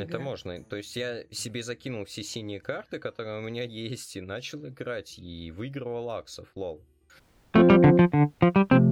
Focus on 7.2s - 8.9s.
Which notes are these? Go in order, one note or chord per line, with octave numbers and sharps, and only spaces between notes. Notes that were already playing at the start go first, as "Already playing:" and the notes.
F3 A3 C4 F4 C5
G3
D3
F3
D3
F3
G3
C3 F3 A3 C4